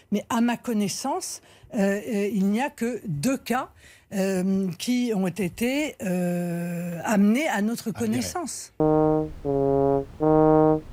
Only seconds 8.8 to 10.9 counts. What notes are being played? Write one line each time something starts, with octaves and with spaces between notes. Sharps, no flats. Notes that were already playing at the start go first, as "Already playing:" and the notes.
Already playing: D#3
C#3
D#3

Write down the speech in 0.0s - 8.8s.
Mais à ma connaissance, euh, il n'y a que deux cas euh, qui ont été euh, amenés à notre connaissance.